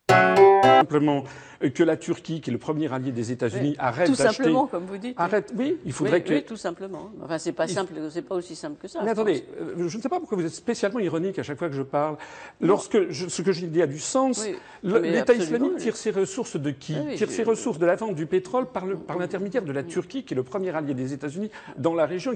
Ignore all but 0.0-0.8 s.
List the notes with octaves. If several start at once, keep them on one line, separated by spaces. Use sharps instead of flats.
F#3 A3 C#4
G3
C4 E4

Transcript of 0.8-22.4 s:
simplement euh, que la Turquie, qui est le premier allié des États-Unis, arrête d'acheter. Tout simplement, comme vous dites. Arrête. Oui, il faudrait que. Oui, tout simplement. Enfin, c'est pas simple, c'est pas aussi simple que ça. Mais attendez, euh, je ne sais pas pourquoi vous êtes spécialement ironique à chaque fois que je parle. Lorsque je, ce que j'ai dit a du sens, l'État islamique tire ses ressources de qui Tire ses ressources de la vente du pétrole par l'intermédiaire de la Turquie, qui est le premier allié des États-Unis dans la région et